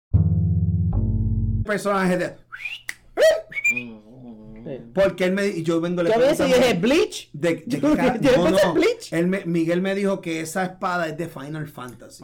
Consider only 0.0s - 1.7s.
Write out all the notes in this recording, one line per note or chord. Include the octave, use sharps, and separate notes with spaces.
F2 G#2 D#3 F3
F#1 A2